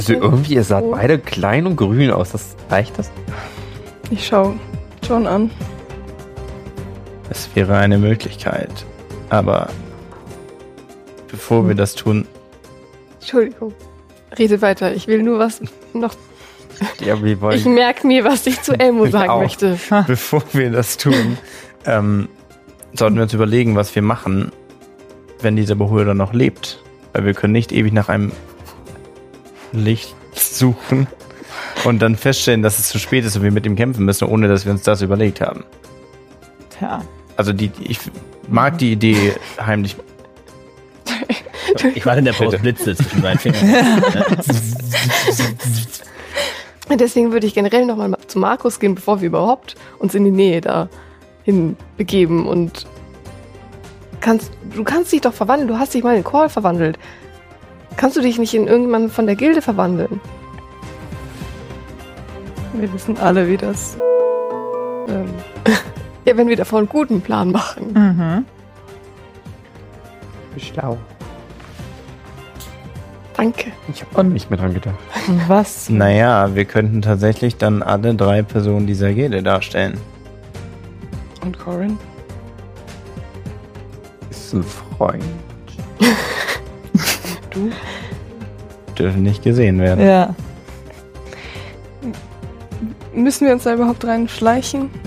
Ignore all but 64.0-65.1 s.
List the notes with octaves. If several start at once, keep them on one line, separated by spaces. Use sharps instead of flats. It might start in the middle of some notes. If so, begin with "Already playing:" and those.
Already playing: D3 A3 B4 E5
A4
B2 A3 A4
D5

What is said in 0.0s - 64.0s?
also irgendwie, ihr saht Oh. beide klein und grün aus. Das reicht das? Ich schau John an. Es wäre eine Möglichkeit. Aber bevor wir das tun, Entschuldigung. Rede weiter. Ich will nur was noch. Ja, wir wollen. Ich merke mir, was ich zu Elmo sagen auch. möchte. bevor wir das tun, ähm, sollten wir uns überlegen, was wir machen, wenn dieser Beholder noch lebt. Weil wir können nicht ewig nach einem Licht suchen und dann feststellen, dass es zu spät ist und wir mit ihm kämpfen müssen, ohne dass wir uns das überlegt haben. Tja. Also die, ich mag die Idee heimlich. Ich warte in der Pause Blitze zwischen meinen Fingern. Deswegen würde ich generell nochmal zu Markus gehen, bevor wir überhaupt uns in die Nähe dahin begeben. Und kannst, du kannst dich doch verwandeln. Du hast dich mal in Call verwandelt. Kannst du dich nicht in irgendjemanden von der Gilde verwandeln? Wir wissen alle, wie das.